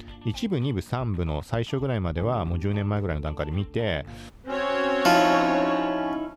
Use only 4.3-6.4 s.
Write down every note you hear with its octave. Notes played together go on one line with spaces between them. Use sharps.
C4 C#4 F#4 C#5
F3 D#4 E4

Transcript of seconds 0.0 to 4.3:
1部、2部、3部の最初ぐらいまではもう10年前ぐらいの段階で見て、